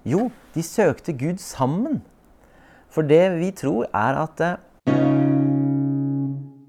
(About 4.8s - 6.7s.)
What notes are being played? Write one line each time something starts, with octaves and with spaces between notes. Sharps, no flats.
C#3 C#4 D#4 F4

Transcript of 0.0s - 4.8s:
Jo, de søkte Gud sammen. For det vi tror, er at